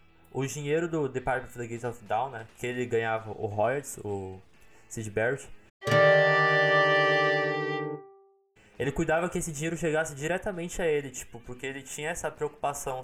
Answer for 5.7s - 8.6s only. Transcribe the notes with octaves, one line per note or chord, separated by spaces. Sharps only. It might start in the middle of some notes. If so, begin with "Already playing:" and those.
D3 D#3 G4 D5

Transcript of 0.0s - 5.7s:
o dinheiro do Department of the Gates of Dawn, né? Que ele ganhava o royalties, o Sid Barrett.